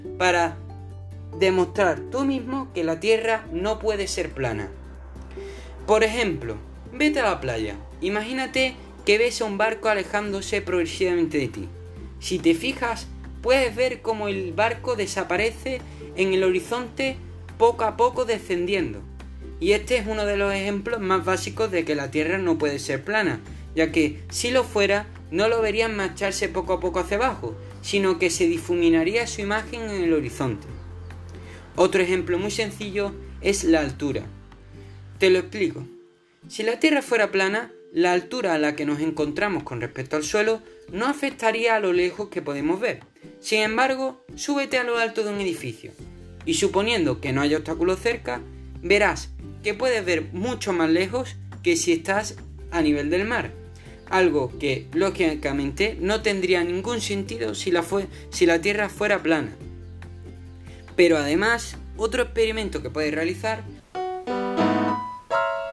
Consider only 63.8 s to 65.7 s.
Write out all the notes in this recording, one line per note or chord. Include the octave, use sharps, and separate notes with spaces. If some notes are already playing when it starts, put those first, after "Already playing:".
F#4
G3 B3
G#2 A3 B3 D#4 E4
B5
C#5 E5 A#5 C6 E6 F6